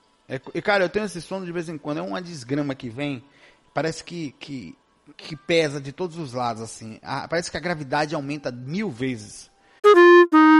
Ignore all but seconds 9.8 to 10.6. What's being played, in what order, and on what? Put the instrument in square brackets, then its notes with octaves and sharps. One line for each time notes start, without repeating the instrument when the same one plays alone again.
[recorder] G#4
F4
D#4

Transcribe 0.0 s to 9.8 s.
É, e cara, eu tenho esse sono de vez em quando, é uma desgrama que vem, parece que, que, que pesa de todos os lados, assim. Ah, parece que a gravidade aumenta mil vezes.